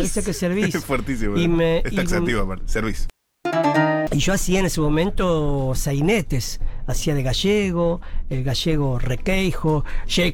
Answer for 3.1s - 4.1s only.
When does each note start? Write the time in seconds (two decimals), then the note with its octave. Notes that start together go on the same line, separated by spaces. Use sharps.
3.45 F4
3.52 E3 E4
3.63 D3 D4
3.74 D#3 D#4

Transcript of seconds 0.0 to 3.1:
Me parece que servís. Es fuertísimo. Y me- es y- taxativo, aparte. Servís.